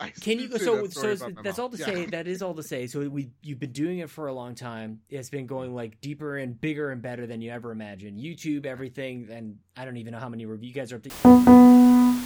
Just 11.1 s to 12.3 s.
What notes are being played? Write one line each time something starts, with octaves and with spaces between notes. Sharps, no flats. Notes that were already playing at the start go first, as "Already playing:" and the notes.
B3
B3